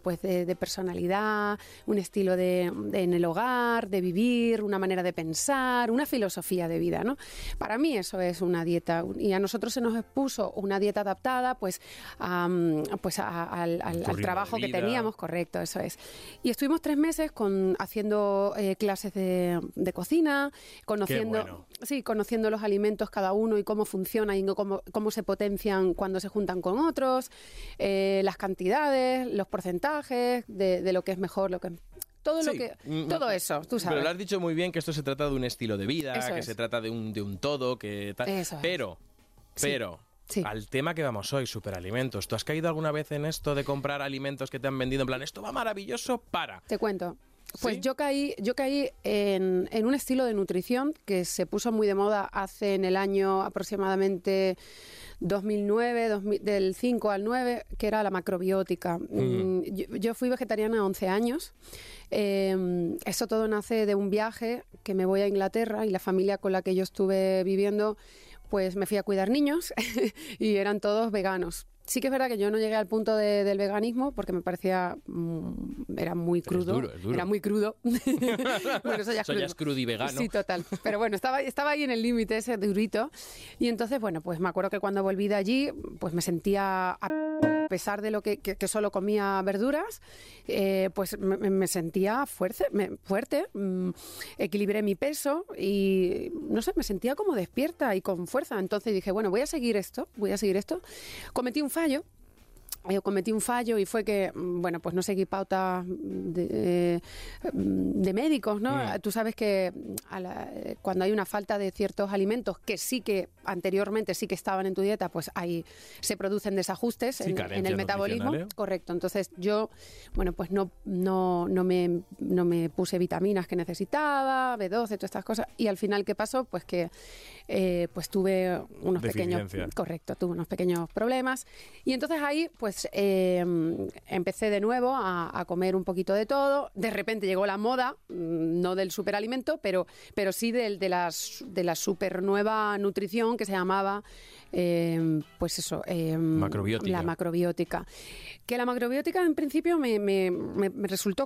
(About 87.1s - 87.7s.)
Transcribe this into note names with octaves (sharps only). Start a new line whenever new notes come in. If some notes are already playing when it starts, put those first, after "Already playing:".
Already playing: D#4
D#4